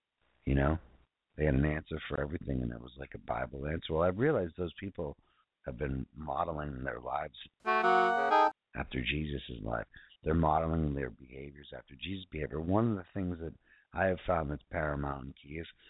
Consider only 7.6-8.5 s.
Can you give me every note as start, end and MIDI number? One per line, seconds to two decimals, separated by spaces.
7.66 7.78 57
7.66 7.81 66
7.83 8.07 54
7.83 8.29 58
7.83 8.29 78
8.16 8.30 49
8.30 8.47 63
8.30 8.43 68
8.30 8.47 69
8.30 8.47 79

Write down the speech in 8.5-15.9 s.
after Jesus' life. They're modeling their behaviors after Jesus' behavior. One of the things that I have found that's paramount and key is,